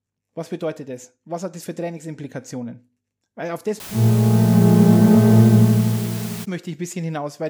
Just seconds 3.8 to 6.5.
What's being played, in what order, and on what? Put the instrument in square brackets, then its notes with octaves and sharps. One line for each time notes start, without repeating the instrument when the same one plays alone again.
[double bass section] A#2 F3 G#3 A3